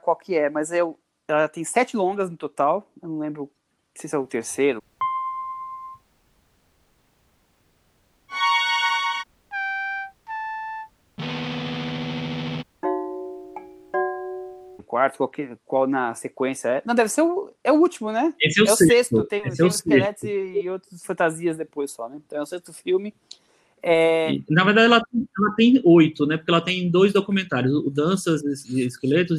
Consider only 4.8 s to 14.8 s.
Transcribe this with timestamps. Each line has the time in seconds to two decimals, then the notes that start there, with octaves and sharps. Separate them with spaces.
5.01 C6
8.33 A#5 C#6 F#6
9.53 G5
10.29 A5
11.19 D#2 B3
12.83 D#4 F#4 C#5 F5
13.56 G#5
13.94 F#4 D5 F#5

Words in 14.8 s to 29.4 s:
o quarto, qual, que, qual na sequência é. Não, deve ser o, é o último, né? Esse é o, é o sexto. sexto. Tem, tem é os esqueletos e, e outras fantasias depois só, né? Então é o sexto filme. É... Na verdade, ela tem, ela tem oito, né? Porque ela tem dois documentários, o Danças e Esqueletos